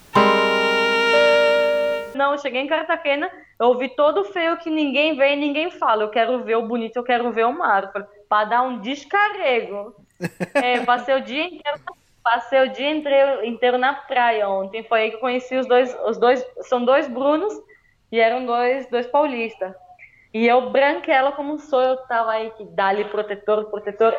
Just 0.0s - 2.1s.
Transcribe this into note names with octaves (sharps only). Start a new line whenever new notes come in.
G3 G#3 C4 A#4
D5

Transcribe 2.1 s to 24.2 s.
não, cheguei em Cartagena, eu ouvi todo feio que ninguém vê e ninguém fala. Eu quero ver o bonito, eu quero ver o mar. Para dar um descarrego. é, passei o dia inteiro, passei o dia inteiro, inteiro na praia ontem. Foi aí que eu conheci os dois, os dois, são dois Brunos e eram dois, dois paulistas. E eu branquela como sou, eu tava aí que dá-lhe protetor, protetor.